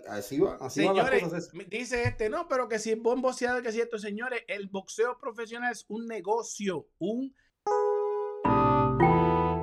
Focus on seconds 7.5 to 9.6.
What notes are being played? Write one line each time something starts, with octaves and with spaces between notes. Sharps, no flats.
G#4 B4
A#1 A2 C3 D4 G4 B5 D#6
E2 B3 E4 F4 A4 G5